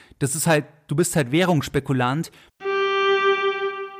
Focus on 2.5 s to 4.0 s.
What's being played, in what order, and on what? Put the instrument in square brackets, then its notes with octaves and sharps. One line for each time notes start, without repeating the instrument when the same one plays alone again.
[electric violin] G4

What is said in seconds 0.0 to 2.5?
Das ist halt, du bist halt Währungsspekulant,